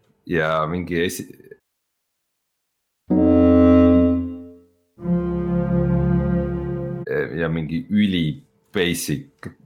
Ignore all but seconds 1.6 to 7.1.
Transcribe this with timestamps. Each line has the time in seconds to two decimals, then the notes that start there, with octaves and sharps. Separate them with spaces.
3.10 F2 F#3 B3 D#4
4.99 C#2 F3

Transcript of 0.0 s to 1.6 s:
ja mingi esi-